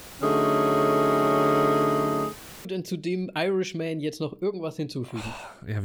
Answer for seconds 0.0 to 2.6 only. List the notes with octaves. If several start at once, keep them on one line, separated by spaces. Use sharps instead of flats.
D3 F#3 A3 C#4 D#4 G#4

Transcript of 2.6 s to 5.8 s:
denn zu dem Irishman jetzt noch irgendwas hinzufügen? Ja,